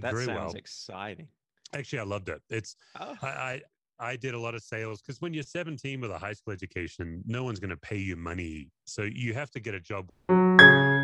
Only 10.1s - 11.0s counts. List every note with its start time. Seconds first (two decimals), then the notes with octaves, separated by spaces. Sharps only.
10.29 F#3
10.59 C#3 G#6